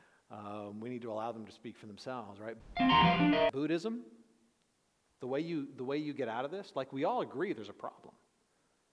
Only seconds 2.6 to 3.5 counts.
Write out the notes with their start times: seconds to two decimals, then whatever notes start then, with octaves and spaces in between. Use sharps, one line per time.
2.77 C4 F5
2.89 D#2 D#3 G4 F#5 A#5 C6
3.02 F3 G3 B4 F5
3.20 D4
3.33 A#4 D#5 E5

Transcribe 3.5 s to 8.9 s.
Buddhism, the way you, the way you get out of this, like we all agree there's a problem.